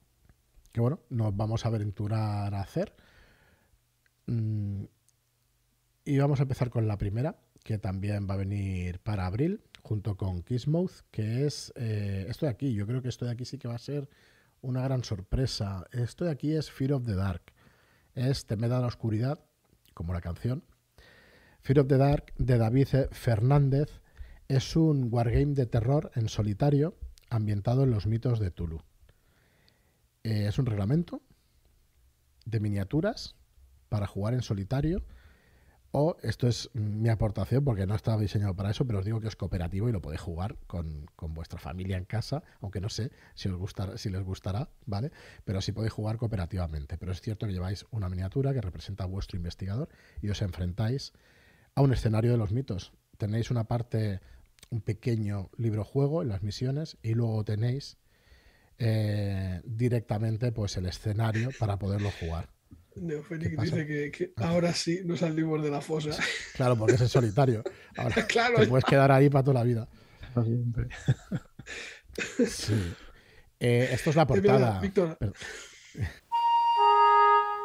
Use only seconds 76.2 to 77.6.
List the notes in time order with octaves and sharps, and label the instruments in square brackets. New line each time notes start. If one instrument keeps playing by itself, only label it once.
[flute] A#5
[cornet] G#4